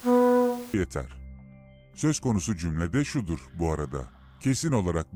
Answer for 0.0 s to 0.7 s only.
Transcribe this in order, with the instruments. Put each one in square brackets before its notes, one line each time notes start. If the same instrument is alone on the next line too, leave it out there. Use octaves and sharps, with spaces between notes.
[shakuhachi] B3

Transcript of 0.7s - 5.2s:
yeter. Söz konusu cümlede şudur bu arada. Kesin olarak